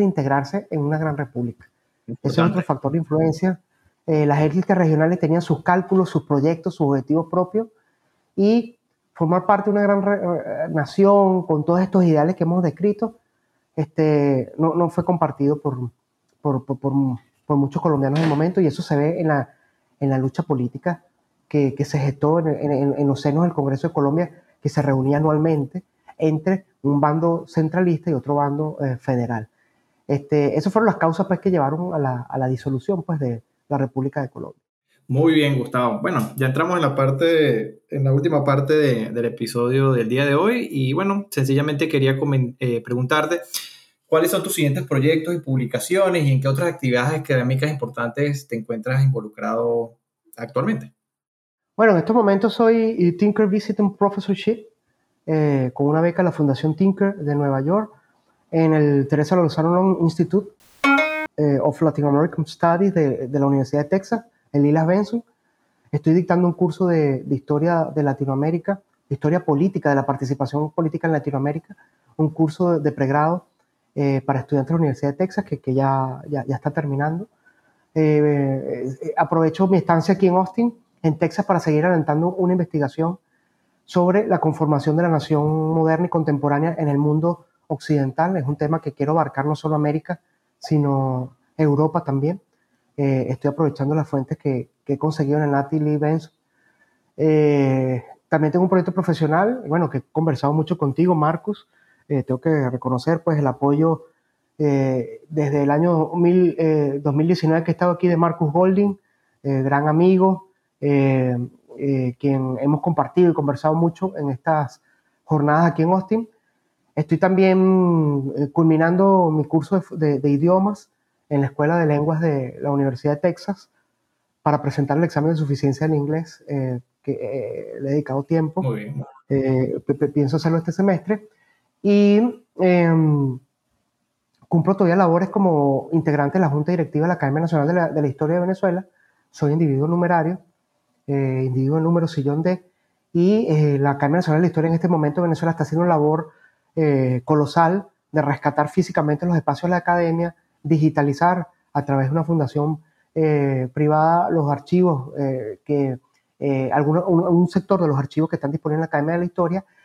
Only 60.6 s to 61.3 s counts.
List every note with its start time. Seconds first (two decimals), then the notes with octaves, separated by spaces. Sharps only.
60.84 C#4
60.98 D#4